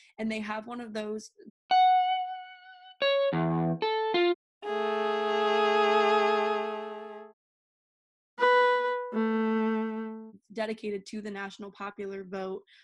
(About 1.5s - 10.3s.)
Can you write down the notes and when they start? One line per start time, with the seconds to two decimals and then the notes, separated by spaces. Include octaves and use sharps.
1.71 F#5
3.02 C#5
3.33 E2
3.82 A4
4.14 F4
4.65 A3 G#4
8.39 B4
9.13 A3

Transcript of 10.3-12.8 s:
dedicated to the national popular vote